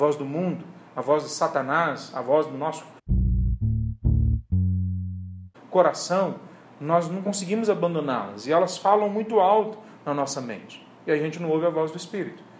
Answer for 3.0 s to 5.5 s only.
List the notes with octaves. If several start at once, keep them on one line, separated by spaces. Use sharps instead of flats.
F1 A#1 F#3
D1 A2
A1 D2 A2 D3
F#2